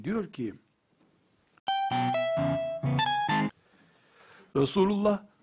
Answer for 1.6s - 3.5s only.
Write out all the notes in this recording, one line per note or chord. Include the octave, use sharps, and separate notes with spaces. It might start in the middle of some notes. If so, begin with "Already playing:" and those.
G5
B2 F#3 B3 G5
E5
E2 C#3 C#4
E2 C#3 B3
A5
G#5
D#3 G#3 C4 A5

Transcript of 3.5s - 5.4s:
Resulullah